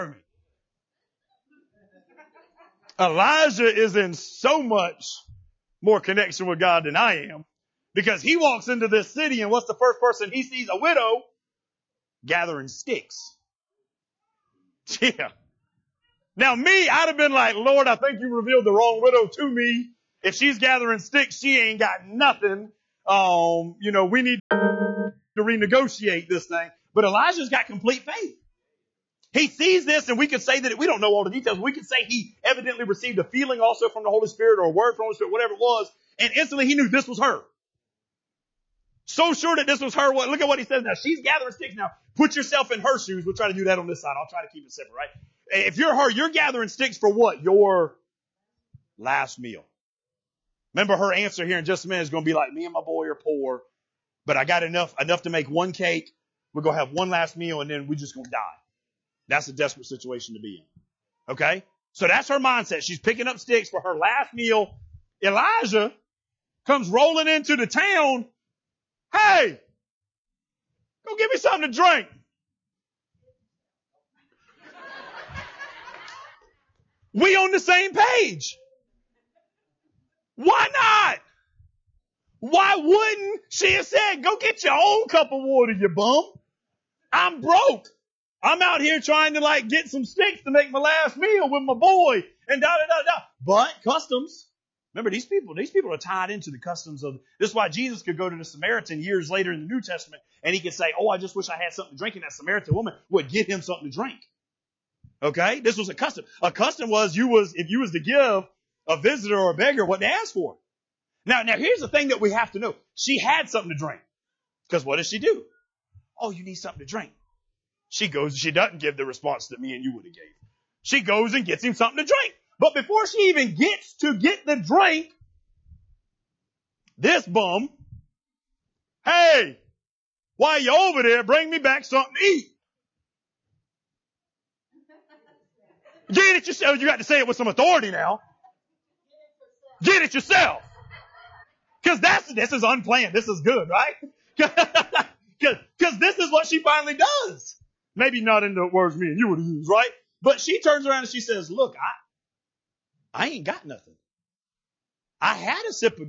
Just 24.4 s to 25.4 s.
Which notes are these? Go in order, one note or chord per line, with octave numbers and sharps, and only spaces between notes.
G3 G#3 A4 A#4 D#5 G6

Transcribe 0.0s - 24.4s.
of me. Elijah is in so much more connection with God than I am because he walks into this city and what's the first person he sees? A widow gathering sticks. Yeah. Now me, I'd have been like, Lord, I think you revealed the wrong widow to me. If she's gathering sticks, she ain't got nothing. Um, you know, we need